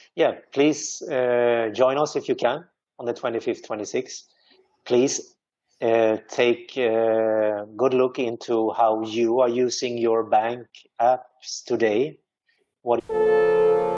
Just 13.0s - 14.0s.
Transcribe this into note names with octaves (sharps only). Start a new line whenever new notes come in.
C#3 F3 A#3 A4